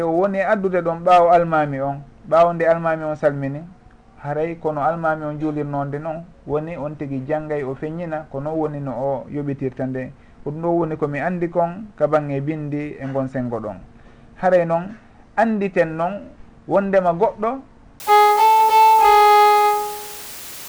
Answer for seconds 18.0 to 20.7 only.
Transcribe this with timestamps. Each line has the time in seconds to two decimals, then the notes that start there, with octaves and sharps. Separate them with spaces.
18.08 G#4
18.38 A4
18.70 A4
19.01 G#4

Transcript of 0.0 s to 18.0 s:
o woni e addude ɗon ɓaawo almami on ɓaawo nde almami on salmini. Haray kono almami on juulirnonde noon woni on tigi janggay o feññina ko noon woni no o yoɓitirta nde. Ko ɗum ɗo woni komi andi kon ka bangge bindi e gon sengo ɗon. Haray noon anditen noon wondema goɗɗo